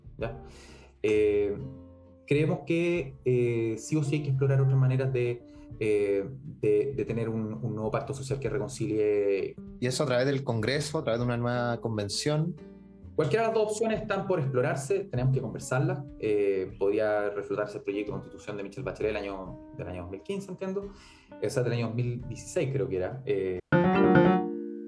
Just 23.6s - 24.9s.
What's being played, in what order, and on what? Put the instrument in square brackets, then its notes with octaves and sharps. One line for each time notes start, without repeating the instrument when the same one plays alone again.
[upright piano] F3
F#3
[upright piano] G3 [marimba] A3 D4 F4 A#4
[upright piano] F#3
F3
F#3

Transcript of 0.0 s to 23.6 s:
¿ya? Eh, creemos que eh, sí o sí hay que explorar otras maneras de, eh, de, tener un, nuevo pacto social que reconcilie. ¿Y eso a través del Congreso, a través de una nueva convención? Cualquiera de las dos opciones están por explorarse, tenemos que conversarlas. Eh, podría reflotarse el proyecto de constitución de Michel Bachelet del año, del año 2015, entiendo. Esa del año 2016 creo que era.